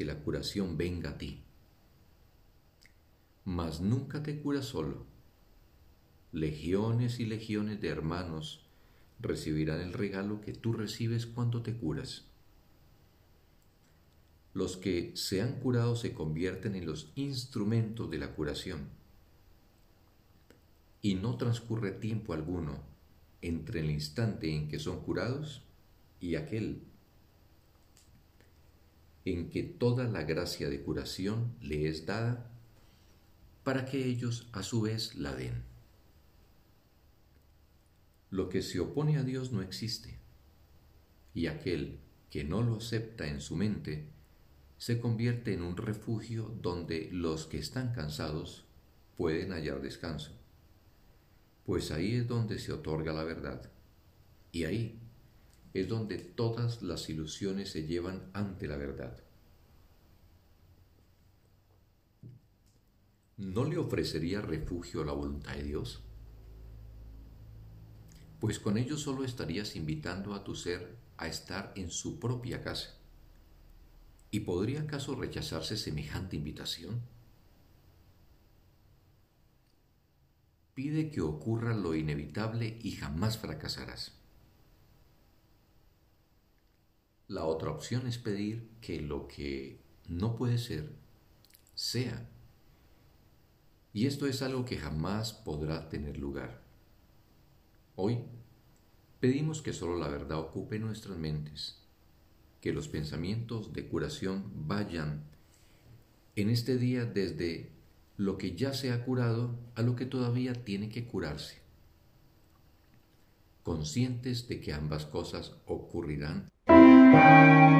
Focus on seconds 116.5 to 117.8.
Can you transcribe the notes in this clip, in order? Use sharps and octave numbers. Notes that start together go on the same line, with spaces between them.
C4 E4
D#3 C#4 G5